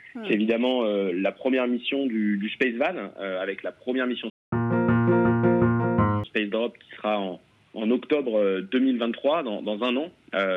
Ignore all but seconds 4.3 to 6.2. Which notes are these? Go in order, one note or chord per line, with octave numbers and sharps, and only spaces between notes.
A#2
F3 A#3
A#2
F3 A#3
A#2
F3 A#3
A#2
F3 A#3
G#2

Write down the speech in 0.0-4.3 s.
C'est évidemment euh, la première mission du, du Space Van, euh, avec la première mission